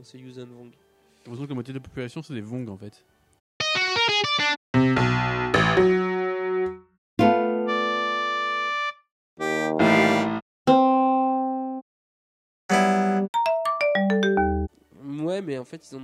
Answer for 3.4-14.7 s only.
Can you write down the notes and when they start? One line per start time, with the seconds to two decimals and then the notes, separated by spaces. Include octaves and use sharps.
3.61 D#5
3.75 F#4
3.96 A#4
4.09 G#4
4.24 D5
4.39 D4
4.74 C3
4.96 B1
5.54 A1
5.77 F#3
7.19 A3 B3 F4
7.67 D5
9.40 D#2 G4
9.79 A1 A2 G3 F5
10.67 C4
12.70 F#3 G3 B3 E4
13.34 A#5
13.46 E5
13.65 D6
13.81 D5
13.95 G3
14.10 A4
14.23 G4
14.37 D#2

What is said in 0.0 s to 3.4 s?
ces Vong. J'ai l'impression que la moitié de la population, c'est des Vong en fait.